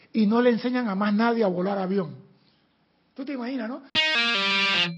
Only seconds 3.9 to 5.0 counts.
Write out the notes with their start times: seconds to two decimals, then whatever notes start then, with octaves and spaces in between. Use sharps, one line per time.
3.96 D#4
4.15 A#3
4.35 G3
4.73 F3